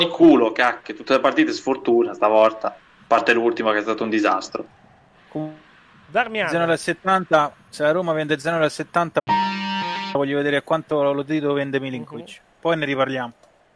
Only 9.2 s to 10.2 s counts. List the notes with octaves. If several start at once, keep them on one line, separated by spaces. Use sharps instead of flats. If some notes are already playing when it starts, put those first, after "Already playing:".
G3 A#5
F3
G3